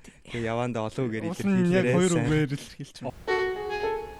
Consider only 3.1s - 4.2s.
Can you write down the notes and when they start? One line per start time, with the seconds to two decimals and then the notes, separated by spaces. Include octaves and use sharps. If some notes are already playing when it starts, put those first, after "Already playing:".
3.27 F#4 A4
3.56 G#4
3.70 G#4
3.83 A4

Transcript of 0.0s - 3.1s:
Тэгээ явандаа олон үгээр нь яг илэрхийлээрэй. хоёр үгээр илэрхийлж байна.